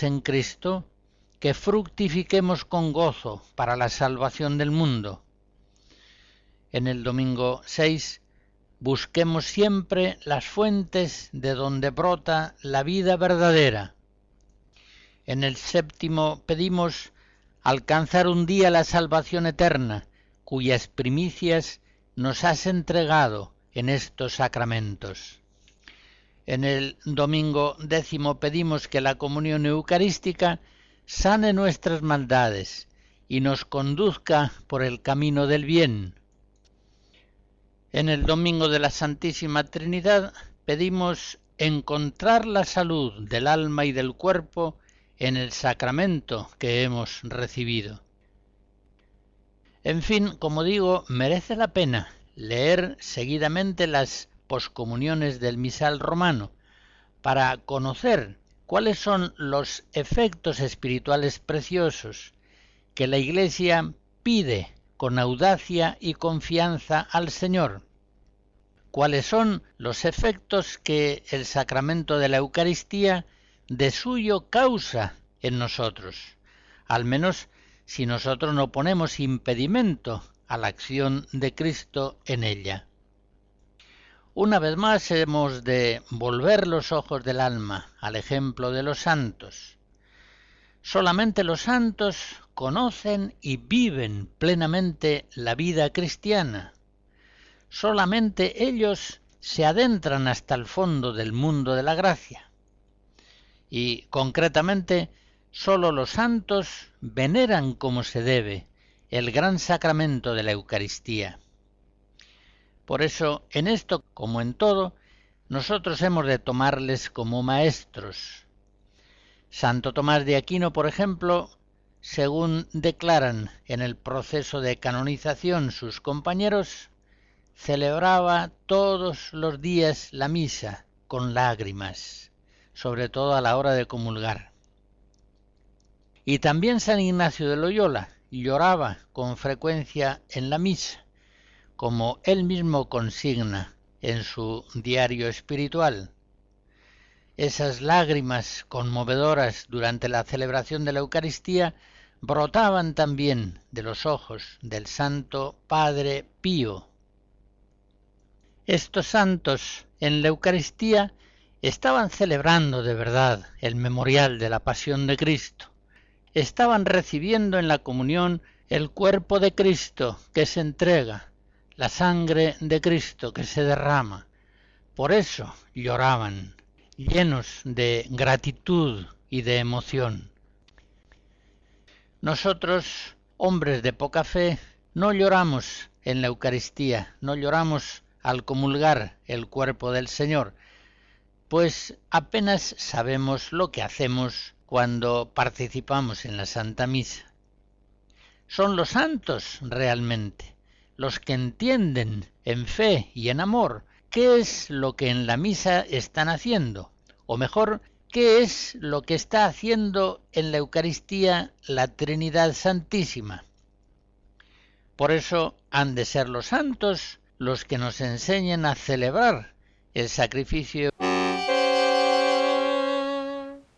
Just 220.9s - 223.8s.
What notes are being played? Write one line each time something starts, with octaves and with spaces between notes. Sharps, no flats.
F#2 G4 F#5
C#4 C5